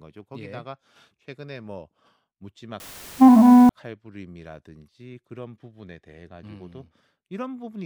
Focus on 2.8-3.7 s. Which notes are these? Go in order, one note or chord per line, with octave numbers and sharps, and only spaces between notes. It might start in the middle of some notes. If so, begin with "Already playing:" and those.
C4
B3
A3
B3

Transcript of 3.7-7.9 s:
칼부림이라든지 그런 부분에 대해 가지고도 음. 이런 부분이